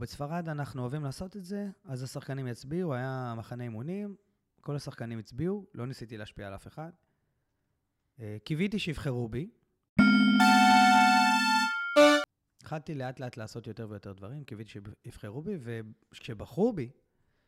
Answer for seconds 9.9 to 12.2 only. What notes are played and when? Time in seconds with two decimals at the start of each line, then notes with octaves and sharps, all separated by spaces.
9.99 G#3 B3 C4 F6 C#7
10.40 F#5 A5 F6
11.97 D4 D5 F#5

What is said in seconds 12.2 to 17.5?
התחלתי לאט לאט לעשות יותר ויותר דברים, קיוויתי שיבחרו בי, וכשבחרו בי,